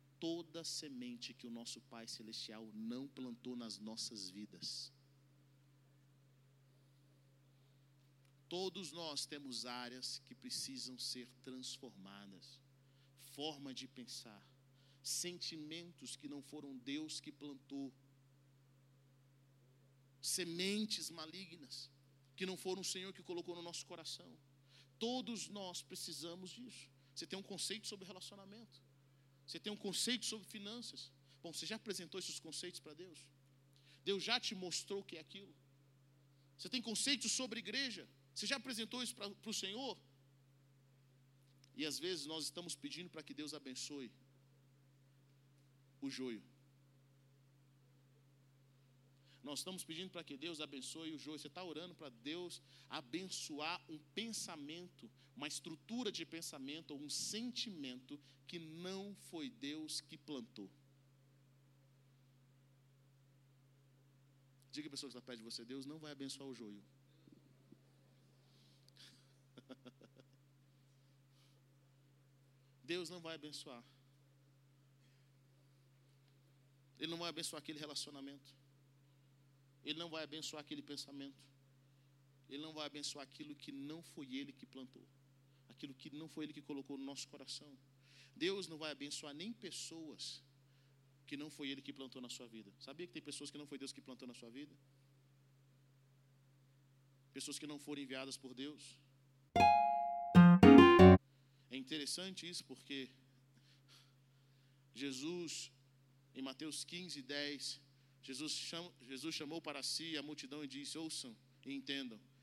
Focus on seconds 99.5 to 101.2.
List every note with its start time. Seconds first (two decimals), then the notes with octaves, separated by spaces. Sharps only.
99.56 F5 G#5
100.35 F3 C5
100.63 A#3 B3 C#4 D#4 G#4
100.78 F4 G5
100.99 F#2 C4 F#4 C#5 D5